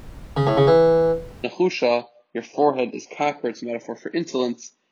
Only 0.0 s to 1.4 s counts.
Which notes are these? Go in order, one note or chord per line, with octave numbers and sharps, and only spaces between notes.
C#3
A2
C#3
E3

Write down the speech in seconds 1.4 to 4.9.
your forehead is copper, it's a metaphor for insolence,